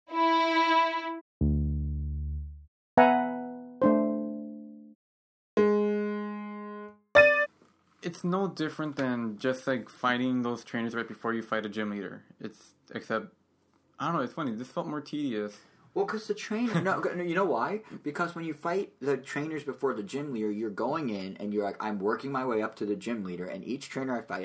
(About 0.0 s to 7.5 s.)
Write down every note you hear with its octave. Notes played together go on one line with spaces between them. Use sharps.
E4
D2
B3 B4 E5 F#5 G#5 A#5
A3 D4 C5
G#3
D5 A6 D#7